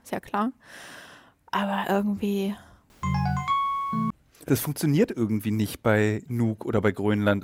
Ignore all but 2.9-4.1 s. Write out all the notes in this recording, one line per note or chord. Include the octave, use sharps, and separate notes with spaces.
E2 C#3 F#3 C6
G#5
F#5
C6
C#6
C3 E3 A3